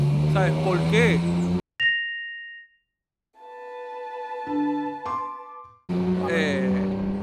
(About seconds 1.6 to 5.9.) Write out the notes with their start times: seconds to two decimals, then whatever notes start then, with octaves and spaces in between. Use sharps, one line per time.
1.80 A#6 F7
3.39 B4 A5
4.47 D3
5.06 C6 D6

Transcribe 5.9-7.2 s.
Eh,